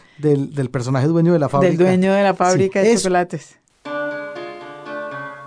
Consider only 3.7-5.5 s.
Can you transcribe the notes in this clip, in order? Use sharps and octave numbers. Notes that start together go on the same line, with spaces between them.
D3 D4
G#3
G#3 F4
D3
A3 D4
C#3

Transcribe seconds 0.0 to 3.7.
del, del personaje dueño de la fábrica. Del dueño de la fábrica Sí, de es chocolates.